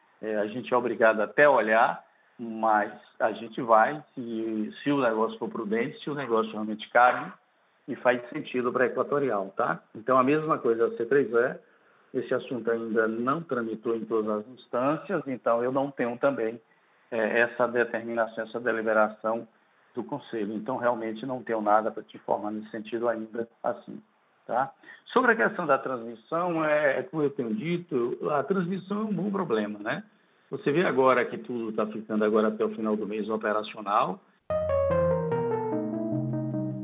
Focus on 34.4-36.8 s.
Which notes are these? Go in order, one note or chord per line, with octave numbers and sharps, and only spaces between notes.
F2 D#5
C#5
E3 C5
A#4
B2 A#4
A4
A3 D#4
E4
C3 D#4
D#4
G3 D#4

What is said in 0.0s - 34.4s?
é, a gente é obrigado até olhar, mas a gente vai, se, se o negócio for prudente, se o negócio realmente cabe e faz sentido para a Equatorial, tá? Então, a mesma coisa a C3E esse assunto ainda não tramitou em todas as instâncias, então eu não tenho também é, essa determinação, essa deliberação do Conselho. Então, realmente não tenho nada para te informar nesse sentido ainda assim. Tá? Sobre a questão da transmissão, é, é como eu tenho dito, a transmissão é um bom problema, né? Você vê agora que tudo está ficando agora até o final do mês operacional,